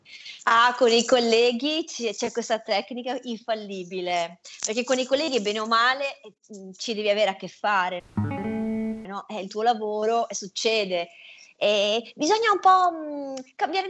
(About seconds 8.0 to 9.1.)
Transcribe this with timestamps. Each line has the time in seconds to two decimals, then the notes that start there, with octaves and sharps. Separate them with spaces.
8.17 G#2
8.24 D3
8.31 C#4
8.38 G3
8.44 A3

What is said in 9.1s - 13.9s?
no? È il tuo lavoro e succede. E bisogna un po' mh, mm, cambiare